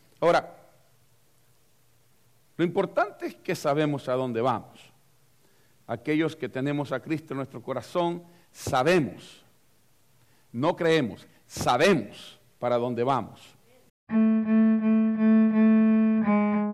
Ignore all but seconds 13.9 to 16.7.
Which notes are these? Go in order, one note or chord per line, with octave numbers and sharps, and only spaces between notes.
A3
A3
A3
A3
A3
G#3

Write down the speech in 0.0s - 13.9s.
Ahora, lo importante es que sabemos a dónde vamos. Aquellos que tenemos a Cristo en nuestro corazón, sabemos, no creemos, sabemos para dónde vamos